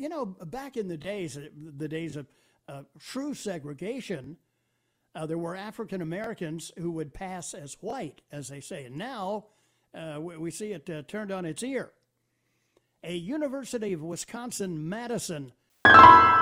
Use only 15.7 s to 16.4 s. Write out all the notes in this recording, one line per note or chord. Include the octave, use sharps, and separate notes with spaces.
B5 C6 E6 G6 G#6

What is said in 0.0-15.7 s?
You know, back in the days, the days of uh, true segregation, uh, there were African Americans who would pass as white, as they say. And now uh, we, see it uh, turned on its ear. A University of Wisconsin Madison